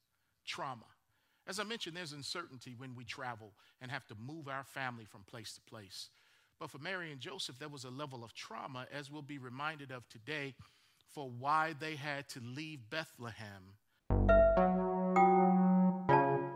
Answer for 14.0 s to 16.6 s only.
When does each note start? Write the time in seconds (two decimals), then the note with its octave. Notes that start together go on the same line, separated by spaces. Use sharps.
14.10 G1
14.29 B4 E5
14.57 F#3
15.16 F4 G5 D#6
16.09 C#3 F4 D5 A5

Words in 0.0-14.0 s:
Trauma. As I mentioned, there's uncertainty when we travel and have to move our family from place to place. But for Mary and Joseph, there was a level of trauma, as we'll be reminded of today, for why they had to leave Bethlehem